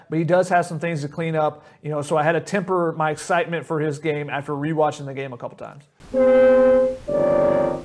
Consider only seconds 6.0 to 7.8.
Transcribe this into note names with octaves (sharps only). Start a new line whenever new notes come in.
B3 C4 G#4 C5
G1 F2 D#3 C#5 D5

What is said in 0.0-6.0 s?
But he does have some things to clean up. You know, so I had to temper my excitement for his game after rewatching the game a couple times.